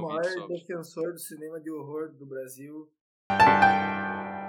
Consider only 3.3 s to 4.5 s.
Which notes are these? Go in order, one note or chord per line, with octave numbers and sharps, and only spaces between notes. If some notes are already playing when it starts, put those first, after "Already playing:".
Already playing: G2 G5
A5
G2
G5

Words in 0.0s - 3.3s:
maior sobre. defensor do cinema de horror do Brasil